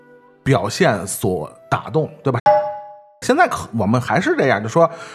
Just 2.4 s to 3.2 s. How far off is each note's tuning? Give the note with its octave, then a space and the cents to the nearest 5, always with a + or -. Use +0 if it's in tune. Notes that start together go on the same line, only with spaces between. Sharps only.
D5 +45 G#5 +0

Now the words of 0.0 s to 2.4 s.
表现所打动，对吧？